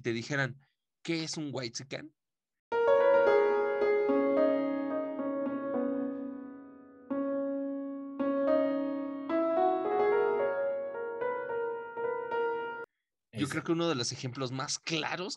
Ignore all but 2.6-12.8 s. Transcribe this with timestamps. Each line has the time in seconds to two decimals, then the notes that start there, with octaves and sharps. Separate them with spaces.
2.72 A#4
2.87 C#5
3.00 B4
3.14 A#4
3.27 G#4
3.81 G#4
4.09 C#4
4.37 D#4
4.90 D#4
5.19 C#4
5.46 C#4
5.74 B3
7.10 C#4
8.19 C#4
8.47 D#4
9.29 E4
9.57 F#4
9.85 G#4
9.91 F#4
9.99 G#4
10.12 A#4
10.39 C#5
10.94 A#4
11.21 B4
11.49 A#4
11.97 A#4
12.04 B4
12.31 A#4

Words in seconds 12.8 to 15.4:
Ese, creo que uno de los ejemplos más claros